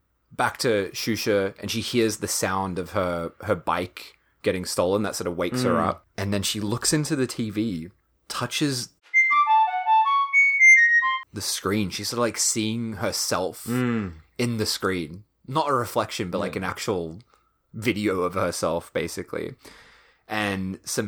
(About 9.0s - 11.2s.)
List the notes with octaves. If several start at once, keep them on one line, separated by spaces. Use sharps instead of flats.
C7
D6
A5
F#5
A5
C#6
C#7
C7
A#6
C6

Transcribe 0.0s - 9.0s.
back to Xuxa, and she hears the sound of her her bike getting stolen. That sort of wakes her mm. up, and then she looks into the TV, touches